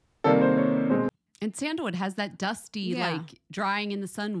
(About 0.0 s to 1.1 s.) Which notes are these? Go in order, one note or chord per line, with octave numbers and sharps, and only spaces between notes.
C3 D#3 G3 A#3 A4
C5
C#5
B2 G#3 C4 C5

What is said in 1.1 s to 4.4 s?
And sandalwood has that dusty, Yeah. like drying in the sun